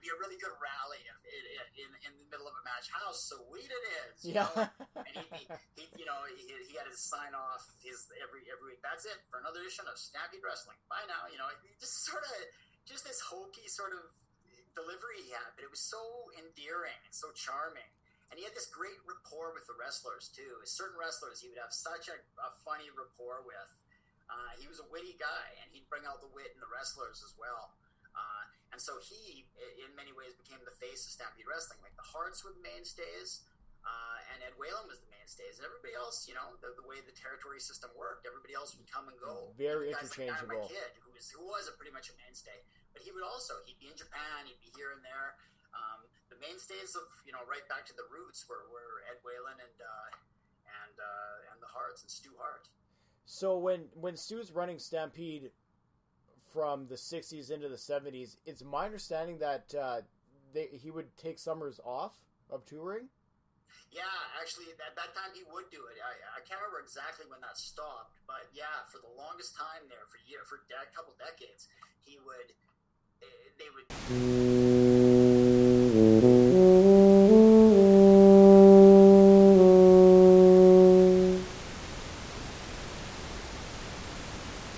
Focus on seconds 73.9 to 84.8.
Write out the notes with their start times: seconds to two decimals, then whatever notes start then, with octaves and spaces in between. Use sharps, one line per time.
74.09 B2
75.92 A2
76.22 B2
76.51 F#3
76.82 G3
77.28 A3
77.73 G3
79.55 F#3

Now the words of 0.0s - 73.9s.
be a really good rally in, in, in the middle of a match, how sweet it is, yeah. Know? and he, he, he, you know, he, he had his sign off his every every week. That's it for another edition of Snappy Wrestling. Bye now. You know, just sort of just this hokey sort of delivery he had, but it was so endearing and so charming and he had this great rapport with the wrestlers too. Certain wrestlers he would have such a, a funny rapport with. Uh, he was a witty guy, and he'd bring out the wit in the wrestlers as well. Uh, and so he, in many ways, became the face of Stampede Wrestling. Like the Harts were the mainstays, uh, and Ed Whalen was the mainstays, and everybody else, you know, the, the, way the territory system worked, everybody else would come and go. Very interchangeable. Like Kid, who was who was a pretty much a mainstay, but he would also he'd be in Japan, he'd be here and there. Um, the mainstays of you know right back to the roots were, were Ed Whalen and uh, and uh, and the Harts and Stu Hart. So when when Stu's running Stampede from the '60s into the '70s, it's my understanding that uh, they, he would take summers off of touring. Yeah, actually, at that time he would do it. I, I can't remember exactly when that stopped, but yeah, for the longest time there, for year for a couple decades, he would they would